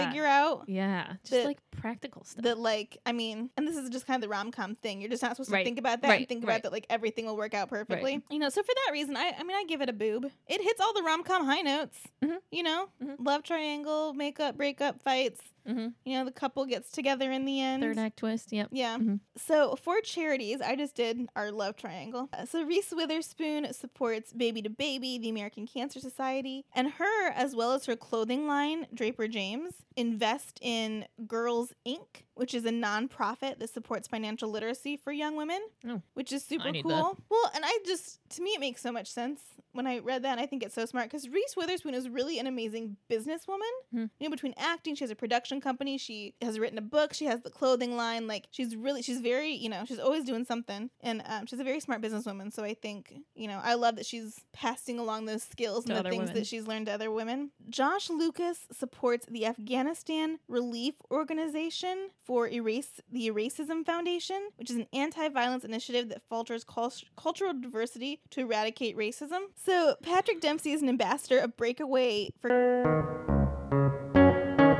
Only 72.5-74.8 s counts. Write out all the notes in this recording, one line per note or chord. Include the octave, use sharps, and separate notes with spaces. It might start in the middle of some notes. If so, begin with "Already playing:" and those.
Already playing: B3
D#3
C#2
C#3
F#2 C#4
D#3 C#4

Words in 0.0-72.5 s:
figure out. Yeah. Just The- like practical stuff. That like, I mean, and this is just kind of the rom com thing. You're just not supposed to Right. think about that and think about Right. that like everything will work out perfectly. Right. You know, so for that reason, I, I mean, I give it a boob. It hits all the rom com high notes. Mhm. You know, love triangle, makeup, breakup, fights. Mhm. You know, the couple gets together in the end. Third act twist. Yep. Yeah. Mhm. So for charities, I just did our love triangle. Uh, So Reese Witherspoon supports Baby to Baby, the American Cancer Society, and her, as well as her clothing line, Draper James, invest in Girls Inc., which is a nonprofit that supports financial literacy for young women, Oh. which is super cool. that. Well, and I just, to me, it makes so much sense when I read that. And I think it's so smart because Reese Witherspoon is really an amazing businesswoman. Hmm. You know, between acting, she has a production company, she has written a book, she has the clothing line. Like, she's really, she's very, you know, she's always doing something. And um, she's a very smart businesswoman. So I think, you know, I love that she's passing along those skills and the things women. that she's learned to other women. Josh Lucas supports the Afghanistan Relief Organization for Erase the Eracism Foundation, which is an anti-violence initiative that fosters cul- cultural diversity to eradicate racism. So Patrick Dempsey is an ambassador of Breakaway for